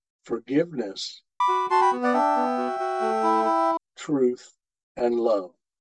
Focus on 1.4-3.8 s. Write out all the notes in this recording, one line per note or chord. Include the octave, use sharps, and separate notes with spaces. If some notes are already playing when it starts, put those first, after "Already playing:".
Already playing: B5 D6
F#4
F#4 A5 C6
G5 B5
B3
D5 F#5
D4 E5 G5
B3
F#4
F#4
A3
E4
E4